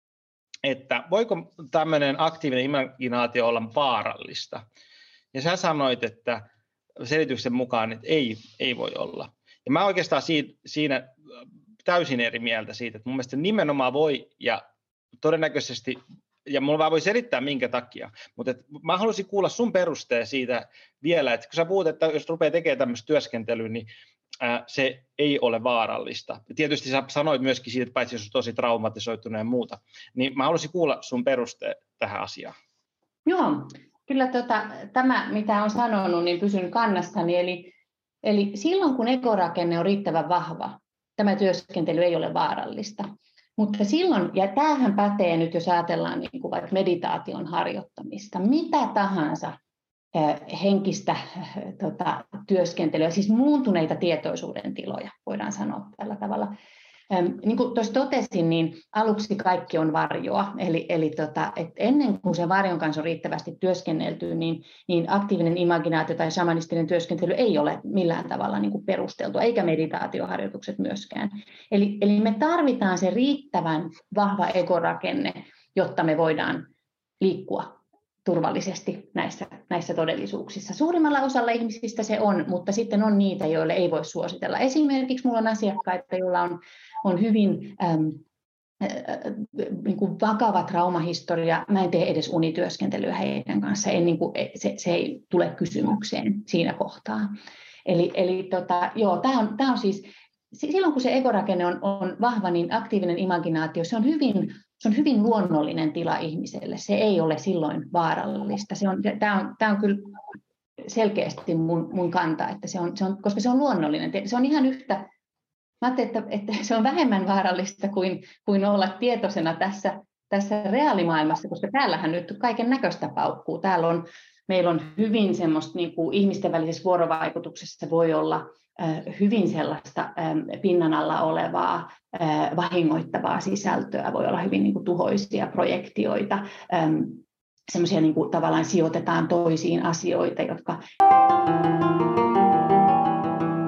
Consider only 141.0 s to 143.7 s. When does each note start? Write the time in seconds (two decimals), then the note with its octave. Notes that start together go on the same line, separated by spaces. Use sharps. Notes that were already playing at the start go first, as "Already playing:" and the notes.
Already playing: E4 G4
141.11 C5
141.29 F4
141.47 E3
141.64 E3
141.81 F4
142.00 A#3
142.17 A#3
142.35 G3
142.52 E3
142.70 G3
142.88 C#4
143.05 E3
143.24 E3
143.40 E3